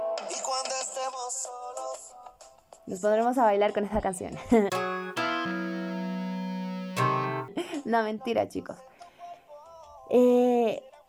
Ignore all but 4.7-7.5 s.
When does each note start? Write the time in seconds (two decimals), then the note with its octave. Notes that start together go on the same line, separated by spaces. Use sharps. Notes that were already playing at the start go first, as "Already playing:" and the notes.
4.72 F#3 G#4
5.17 B3 E4 F5 A5 C6
5.45 F#3
6.97 C3 D#3 A3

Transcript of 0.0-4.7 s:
Nos podremos a bailar con esta canción.